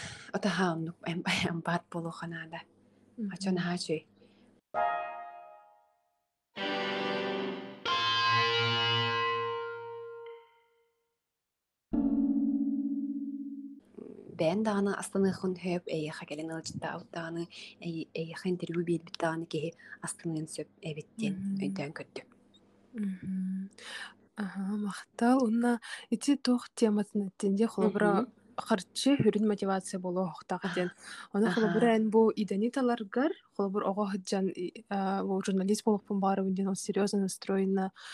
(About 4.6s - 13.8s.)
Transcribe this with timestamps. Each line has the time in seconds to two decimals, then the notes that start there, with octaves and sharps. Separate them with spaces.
4.74 D#5 F5 G#5 A#5
6.58 B2 G3 D4 G4 B4
7.86 A#4 C6
11.93 A3 A#3 C#4 D4